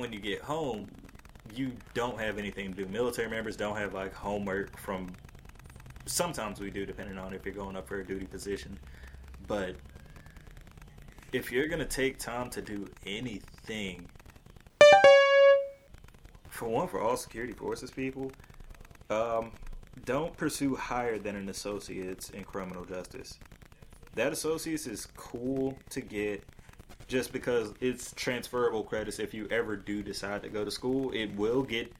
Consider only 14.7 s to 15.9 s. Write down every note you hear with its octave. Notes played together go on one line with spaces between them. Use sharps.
D5
G5
C#5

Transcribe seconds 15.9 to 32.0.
for one, for all security forces people, um, don't pursue higher than an associate's in criminal justice. That associate's is cool to get just because it's transferable credits if you ever do decide to go to school it will get